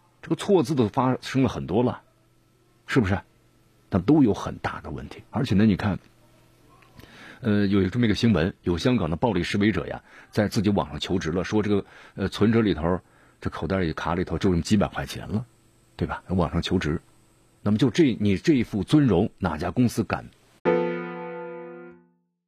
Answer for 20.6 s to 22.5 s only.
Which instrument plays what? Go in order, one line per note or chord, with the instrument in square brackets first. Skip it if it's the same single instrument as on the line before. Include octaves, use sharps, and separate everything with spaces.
[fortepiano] F3 B3 A4